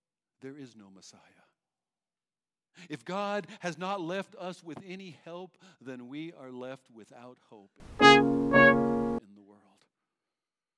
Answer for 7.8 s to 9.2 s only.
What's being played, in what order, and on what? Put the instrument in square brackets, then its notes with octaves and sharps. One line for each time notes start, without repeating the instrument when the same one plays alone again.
[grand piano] C#3 A#3 C#4 F4 [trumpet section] G#4
[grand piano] C#3 A#3 C#4 F4 [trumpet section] C#5